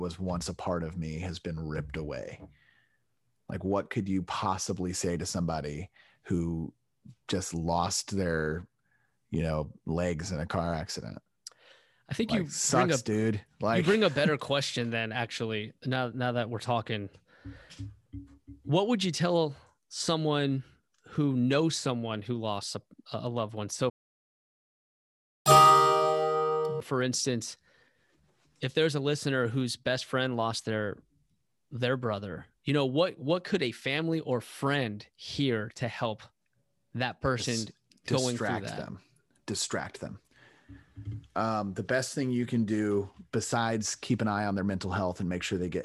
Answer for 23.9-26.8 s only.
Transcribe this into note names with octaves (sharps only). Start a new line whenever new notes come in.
D#3 G4 D#5 G#5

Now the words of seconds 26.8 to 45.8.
for instance, if there's a listener whose best friend lost their their brother, you know, what what could a family or friend hear to help that person Dis- going distract through that? them distract them. Um, the best thing you can do, besides keep an eye on their mental health and make sure they get